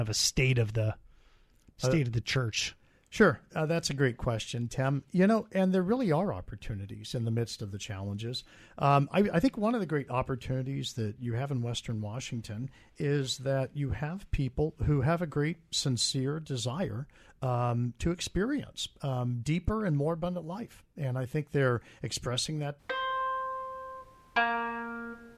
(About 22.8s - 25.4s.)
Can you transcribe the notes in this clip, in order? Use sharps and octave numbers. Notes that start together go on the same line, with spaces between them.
C5
A#3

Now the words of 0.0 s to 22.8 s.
of a state of the state uh, of the church Sure, uh, that's a great question, Tim. You know, and there really are opportunities in the midst of the challenges. Um, I, I, think one of the great opportunities that you have in Western Washington is that you have people who have a great, sincere desire um, to experience um, deeper and more abundant life, and I think they're expressing that